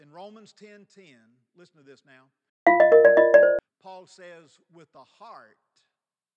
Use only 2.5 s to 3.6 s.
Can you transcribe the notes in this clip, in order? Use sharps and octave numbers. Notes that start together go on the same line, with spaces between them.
F4 F5
D#5
A#4 D#5
D5
F4 D#5
D5
C5